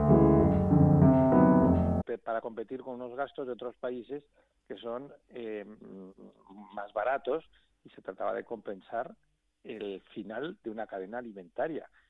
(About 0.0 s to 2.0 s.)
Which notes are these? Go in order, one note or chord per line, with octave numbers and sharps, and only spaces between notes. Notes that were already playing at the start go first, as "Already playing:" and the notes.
Already playing: D2
C#3 E3 G#3
F#1
F2 D3
C3
D#3 F#3 B3
F1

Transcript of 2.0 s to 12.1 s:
para competir con unos gastos de otros países que son eh, más baratos y se trataba de compensar el final de una cadena alimentaria,